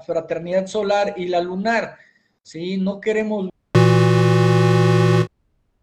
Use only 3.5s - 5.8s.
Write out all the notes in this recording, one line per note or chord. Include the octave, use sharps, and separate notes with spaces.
A#2 E3 F#4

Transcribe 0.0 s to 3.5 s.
fraternidad solar y la lunar. ¿sí? No queremos